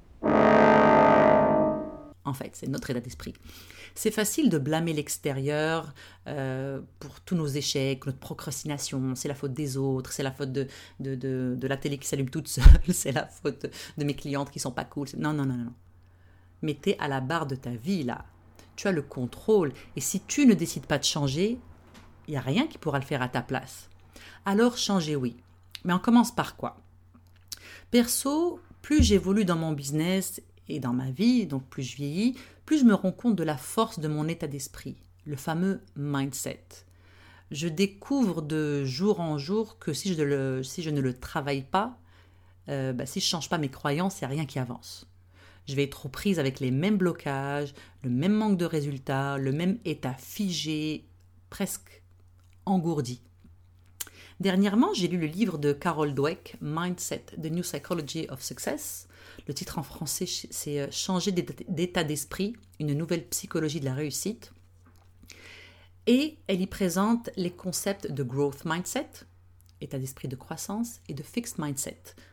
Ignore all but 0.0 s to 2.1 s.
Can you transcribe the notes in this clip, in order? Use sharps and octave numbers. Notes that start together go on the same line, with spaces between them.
G#1 D2 A3 D4 D#4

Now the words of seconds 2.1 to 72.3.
En fait, c'est notre état d'esprit. C'est facile de blâmer l'extérieur euh, pour tous nos échecs, notre procrastination, c'est la faute des autres, c'est la faute de, de, de, la télé qui s'allume toute seule, c'est la faute de mes clientes qui sont pas cool. Non, non, non, non. Mais t'es à la barre de ta vie là. Tu as le contrôle. Et si tu ne décides pas de changer, il n'y a rien qui pourra le faire à ta place. Alors changer, oui. Mais on commence par quoi? Perso, plus j'évolue dans mon business et dans ma vie, donc plus je vieillis, plus je me rends compte de la force de mon état d'esprit, le fameux mindset. Je découvre de jour en jour que si je, ne le travaille pas, euh, bah, si je ne change pas mes croyances, il n'y a rien qui avance. Je vais être prise avec les mêmes blocages, le même manque de résultats, le même état figé, presque engourdi. Dernièrement, j'ai lu le livre de Carol Dweck, Mindset, The New Psychology of Success. Le titre en français, c'est euh, Changer d'état d'esprit, une nouvelle psychologie de la réussite. Et elle y présente les concepts de growth mindset, état d'esprit de croissance, et de fixed mindset,